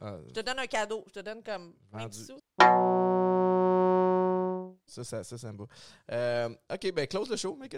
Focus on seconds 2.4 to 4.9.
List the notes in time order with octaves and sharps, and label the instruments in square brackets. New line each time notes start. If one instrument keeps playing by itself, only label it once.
[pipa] B2 [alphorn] F#3